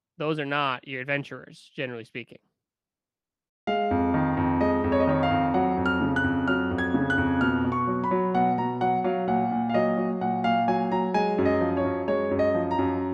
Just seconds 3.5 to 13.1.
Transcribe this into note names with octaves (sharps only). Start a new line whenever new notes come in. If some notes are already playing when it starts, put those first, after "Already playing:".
G#3 F5
F2
D#3
F2
G#3 D#5
F2
C#5
D#5
D#3 C#5
F5
F2
F#3 F#5
F2
F6
C#3
F#6
F2
F#3 F6
F2
G#6
C#3
F#6
F2
B2 F6
B2
C#6
F#3
B5
F#3
B2 F#5
B2 A#5
F#3 F#5
F#3 F5
A#2 F#5
A#2
F5
F#3 D#5
F#3
A#2 F#5
A#2 F5
F#3 G#5
F#3 A#5
G#3 G#5
F#2
D#5
F3
C#5
F#2
G#3 C#5
F#2
D#5
F3
A#5
F#2